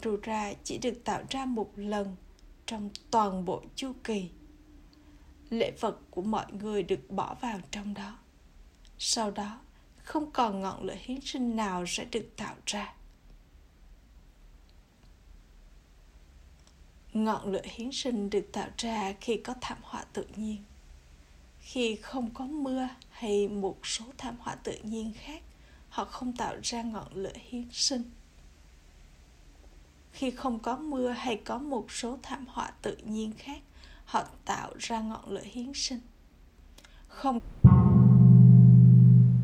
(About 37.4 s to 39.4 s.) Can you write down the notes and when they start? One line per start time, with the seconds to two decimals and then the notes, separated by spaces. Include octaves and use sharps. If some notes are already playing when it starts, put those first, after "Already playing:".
37.64 B2 F3 G3 G#3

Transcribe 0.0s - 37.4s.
Rudra chỉ được tạo ra một lần trong toàn bộ chu kỳ. Lễ vật của mọi người được bỏ vào trong đó. Sau đó, không còn ngọn lửa hiến sinh nào sẽ được tạo ra. Ngọn lửa hiến sinh được tạo ra khi có thảm họa tự nhiên. Khi không có mưa hay một số thảm họa tự nhiên khác, họ không tạo ra ngọn lửa hiến sinh. Khi không có mưa hay có một số thảm họa tự nhiên khác họ tạo ra ngọn lửa hiến sinh. Không